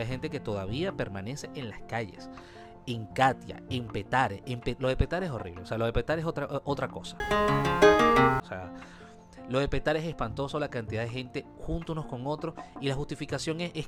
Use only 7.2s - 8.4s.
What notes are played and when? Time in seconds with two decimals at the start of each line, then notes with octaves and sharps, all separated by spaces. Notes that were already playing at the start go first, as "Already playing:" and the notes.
Already playing: G#4
7.31 G#3
7.48 C#3
7.65 F3
7.82 D#4 G#4
7.99 A#3
8.16 C3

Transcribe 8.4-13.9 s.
O sea, lo de Petare es espantoso, la cantidad de gente juntos unos con otros. Y la justificación es, es